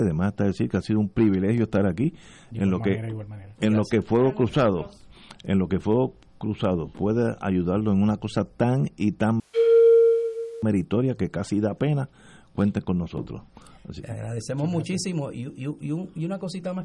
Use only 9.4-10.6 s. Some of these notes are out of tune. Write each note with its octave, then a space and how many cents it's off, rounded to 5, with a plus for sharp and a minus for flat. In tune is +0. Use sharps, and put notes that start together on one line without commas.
A#4 -25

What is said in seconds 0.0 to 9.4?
además está decir que ha sido un privilegio estar aquí en lo que en lo que Fuego Cruzado, en lo que Fuego Cruzado puede ayudarlo en una cosa tan y tan